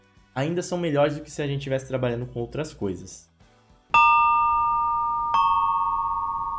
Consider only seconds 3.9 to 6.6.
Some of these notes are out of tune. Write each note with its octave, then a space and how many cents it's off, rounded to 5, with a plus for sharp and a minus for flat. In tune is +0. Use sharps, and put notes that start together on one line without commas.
A#5 +0 D6 +40
A#5 -30 C#6 +0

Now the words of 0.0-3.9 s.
ainda são melhores do que se a gente estivesse trabalhando com outras coisas.